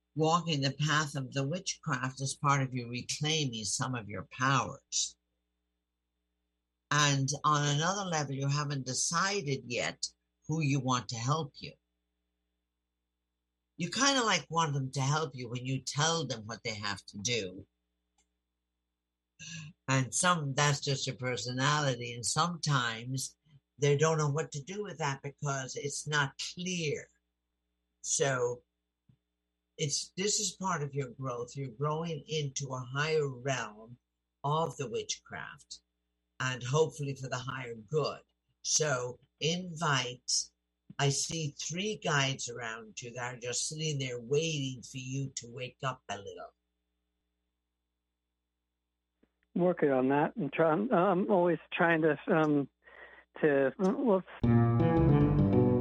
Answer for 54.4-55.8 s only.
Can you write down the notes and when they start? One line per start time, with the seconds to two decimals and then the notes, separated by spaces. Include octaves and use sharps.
54.43 A#2
54.80 E3
54.97 C#2
55.09 D3
55.21 G1
55.39 G2
55.53 B2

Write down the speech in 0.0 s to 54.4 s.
walking the path of the witchcraft is part of you reclaiming some of your powers. And on another level, you haven't decided yet who you want to help you. You kind of like want them to help you when you tell them what they have to do. And some, that's just your personality. And sometimes they don't know what to do with that because it's not clear so it's this is part of your growth. You're growing into a higher realm of the witchcraft and hopefully for the higher good. So invite I see three guides around you that are just sitting there waiting for you to wake up a little. Working on that and trying. I'm always trying to um to well,